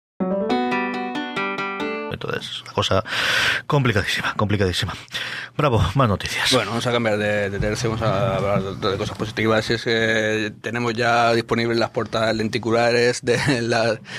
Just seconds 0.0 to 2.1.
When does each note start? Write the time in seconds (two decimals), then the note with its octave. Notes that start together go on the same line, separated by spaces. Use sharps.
0.20 F#3
0.31 G3
0.40 A3
0.49 B3 F#4
0.71 G3
0.94 F#4
1.15 D4
1.36 G3
1.58 G3
1.80 A3 D4